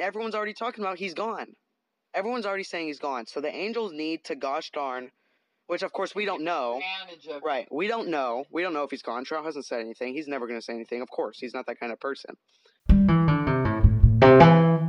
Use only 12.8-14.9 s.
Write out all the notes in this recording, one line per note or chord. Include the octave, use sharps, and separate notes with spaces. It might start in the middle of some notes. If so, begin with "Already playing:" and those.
G3
E3
D3
C3
A2
A2
A2
C3
E3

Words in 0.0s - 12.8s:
everyone's already talking about he's gone. Everyone's already saying he's gone. So the Angels need to, gosh darn, which of course we don't know. Right. We don't know. We don't know if he's gone. Trout hasn't said anything. He's never going to say anything. Of course, he's not that kind of person.